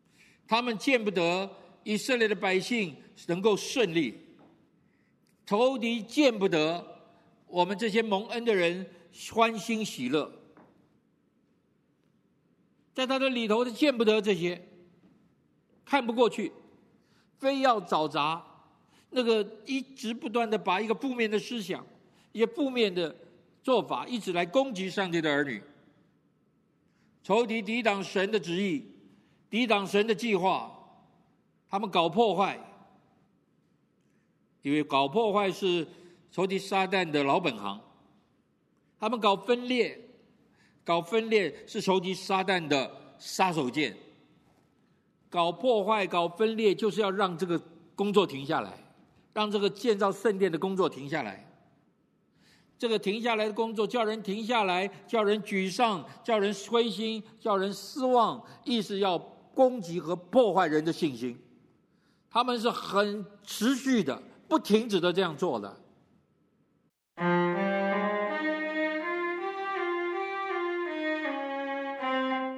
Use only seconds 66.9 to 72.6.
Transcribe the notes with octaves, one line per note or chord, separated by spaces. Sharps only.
F3
G3
G#3
D#4
D#4
F4
G4
F4
G4
F4
D#4
C#4
C4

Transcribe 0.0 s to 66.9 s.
他们见不得以色列的百姓能够顺利，仇敌见不得我们这些蒙恩的人欢欣喜乐，在他的里头，他见不得这些，看不过去，非要找砸，那个一直不断的把一个负面的思想。一些负面的做法，一直来攻击上帝的儿女，仇敌抵挡神的旨意，抵挡神的计划，他们搞破坏，因为搞破坏是仇敌撒旦的老本行，他们搞分裂，搞分裂是仇敌撒旦的杀手锏，搞破坏、搞分裂，就是要让这个工作停下来，让这个建造圣殿的工作停下来。这个停下来的工作，叫人停下来，叫人沮丧，叫人灰心，叫人失望，意思要攻击和破坏人的信心。他们是很持续的、不停止的这样做的。